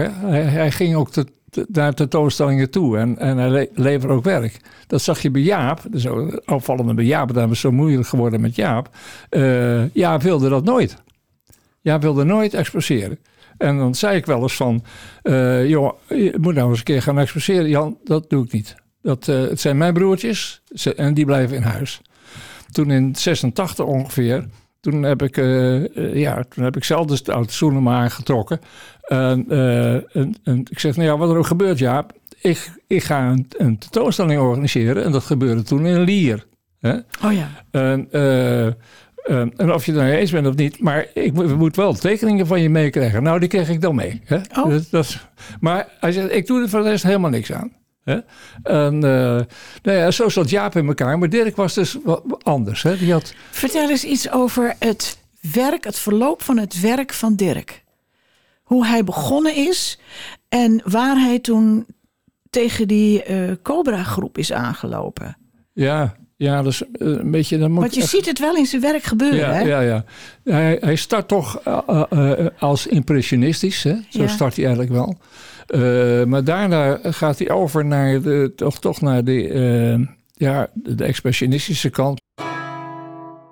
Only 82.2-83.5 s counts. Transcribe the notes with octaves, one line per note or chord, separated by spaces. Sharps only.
C#3 E3 E4 G#4 G#5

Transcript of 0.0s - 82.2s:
Hè? Hij, ging ook te, te- naar tentoonstellingen toe en, en hij le- leverde ook werk. Dat zag je bij Jaap. Dat ook opvallende bij Jaap. Daarom is zo moeilijk geworden met Jaap. Jaap wilde dat nooit. Jaap wilde nooit exposeren. En dan zei ik wel eens van... eh, joh, je moet nou eens een keer gaan exposeren. Jan, dat doe ik niet. Dat, eh, het zijn mijn broertjes ze- en die blijven in huis. Toen in 86 ongeveer... Toen heb ik, eh, ja, toen heb ik zelf dus de oude Soenema aangetrokken. En, en, en ik zeg, nou ja, wat er ook gebeurt, Jaap. Ik, ik ga een, een tentoonstelling organiseren. En dat gebeurde toen in Lier. Hè? Oh ja. En, eh, eh, en of je het nou eens bent of niet, maar ik moet, we moeten wel tekeningen van je meekrijgen. Nou, die kreeg ik dan mee. Hè? Oh. Dus dat is- maar hij zegt, ik doe er voor de rest helemaal niks aan. Hè? En eh, nou ja, zo zat Jaap in elkaar. Maar Dirk was dus wat anders. Hè? Die had, Vertel eens iets over het werk, het verloop van het werk van Dirk. Hoe hij begonnen is en waar hij toen tegen die eh Cobra-groep is aangelopen. ja, ja, dus eh, een beetje... Dan moet Want je echt- ziet het wel in zijn werk gebeuren, Ja, hè? ja, ja. Hij, hij start toch eh, eh, als impressionistisch. Hè? Zo Ja. start hij eigenlijk wel. Maar daarna gaat hij over naar de, toch, toch naar de, ja, de, expressionistische kant.